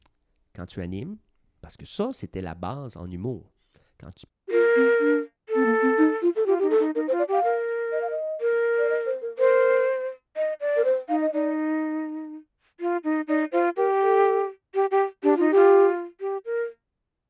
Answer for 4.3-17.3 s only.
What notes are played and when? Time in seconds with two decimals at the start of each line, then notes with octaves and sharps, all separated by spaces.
4.48 G4
4.51 F4 A#4
4.76 C4
5.00 D4
5.49 A4
5.55 C4
5.65 A#3
5.82 C4
5.98 D#4
6.22 F4
6.36 A4
6.46 F4 G4
6.59 D#4 G4
6.70 A4
6.79 D#4
6.95 D#4 A#4
7.07 C5
7.11 F4
7.19 D5
7.28 G4 F5
7.44 A#4
7.92 D#5
8.01 F5
8.10 D#5
8.41 A#4
8.78 D5
8.90 D#5
9.06 C5
9.22 A#4
9.38 A#4 C5
10.37 D#5
10.61 D5
10.77 A#4
10.85 C5
11.09 D#4 F5
11.21 D#5
11.33 D#4 D5
12.80 F4
13.04 D#4
13.28 D#4 D5
13.52 F4 C5
13.77 G4 A#4
14.02 A4
14.75 G4
14.91 G4
15.23 D4 G4
15.37 D#4 F4
15.51 F4 G4
16.21 G4
16.45 A#4